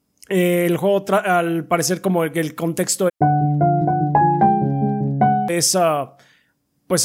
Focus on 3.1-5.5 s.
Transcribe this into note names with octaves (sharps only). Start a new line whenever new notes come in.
D3 F#5
D3
F3 F5
D3
F#5
D3
G#5
F3
G#3 G5
C#3
G#3
C#3
G#3 F#5